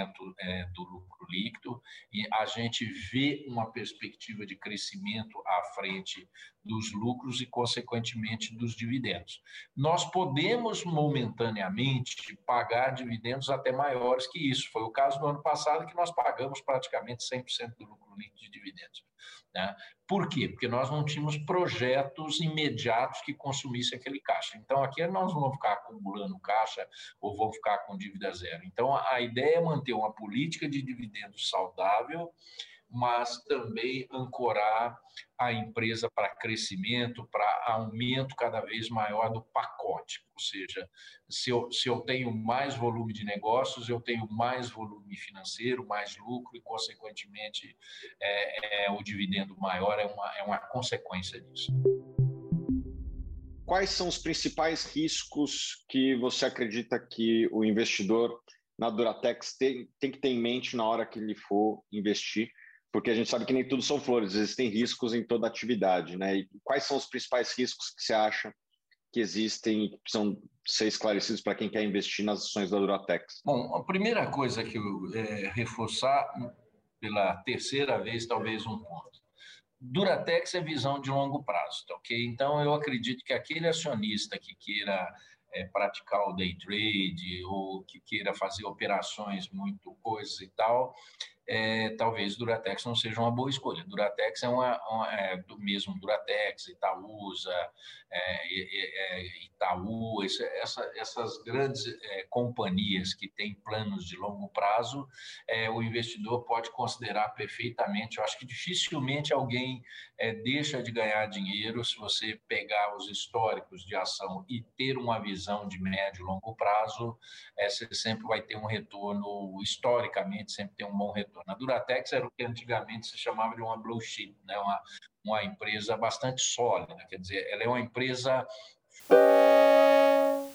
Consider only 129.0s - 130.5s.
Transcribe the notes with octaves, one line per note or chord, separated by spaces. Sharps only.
C#4 G4 B4 D#5